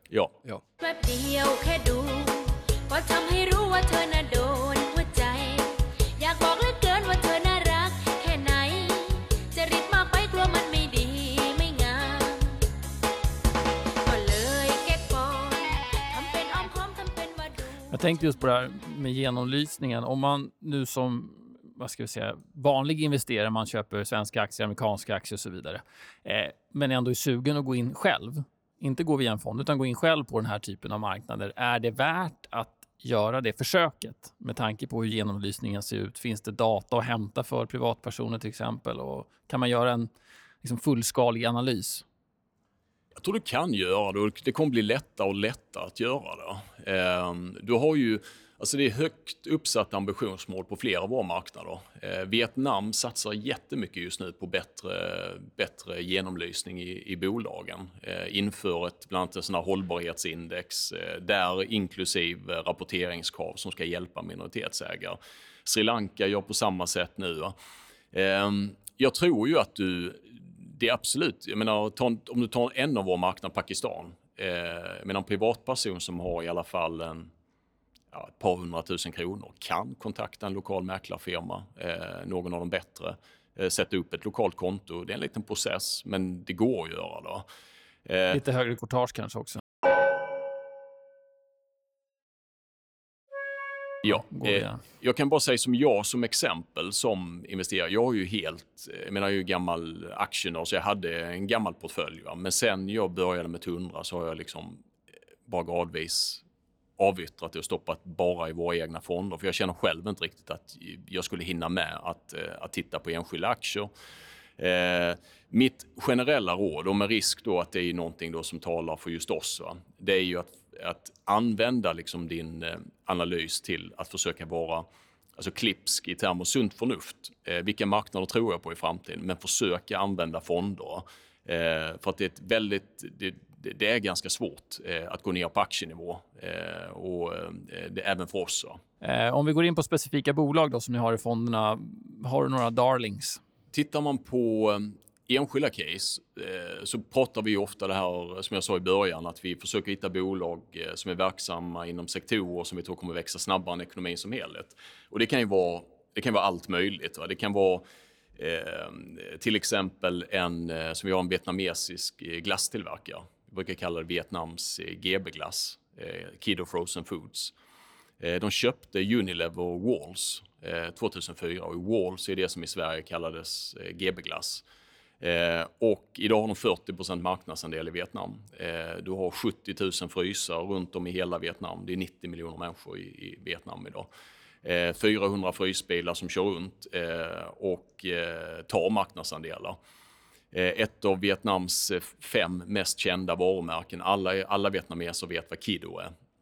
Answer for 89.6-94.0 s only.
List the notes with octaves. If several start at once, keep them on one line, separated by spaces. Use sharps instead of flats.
C#5 G#5 B5
C#5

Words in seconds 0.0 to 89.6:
Ja. ja. Jag tänkte just på det här med genomlysningen. Om man nu som vad ska vi säga, vanlig investerare, man köper svenska aktier, amerikanska aktier och så vidare, eh, men ändå är sugen att gå in själv, inte gå via en fond, utan gå in själv på den här typen av marknader. Är det värt att göra det försöket med tanke på hur genomlysningen ser ut? Finns det data att hämta för privatpersoner till exempel? Och kan man göra en liksom, fullskalig analys? Jag tror du kan göra det och det kommer bli lättare och lättare att göra det. Ehm, du har ju, alltså det är högt uppsatta ambitionsmål på flera av våra marknader. Eh, Vietnam satsar jättemycket just nu på bättre, bättre genomlysning i, i bolagen. Eh, inför ett, bland annat ett sånt hållbarhetsindex eh, där inklusive rapporteringskrav som ska hjälpa minoritetsägare. Sri Lanka gör på samma sätt nu. Eh, jag tror ju att du det är absolut, jag menar, ta, om du tar en av våra marknader, Pakistan. Eh, jag menar, en privatperson som har i alla fall en, ja, ett par hundratusen kronor kan kontakta en lokal mäklarfirma, eh, någon av de bättre, eh, sätta upp ett lokalt konto. Det är en liten process, men det går att göra. Då. Eh, Lite högre courtage kanske också?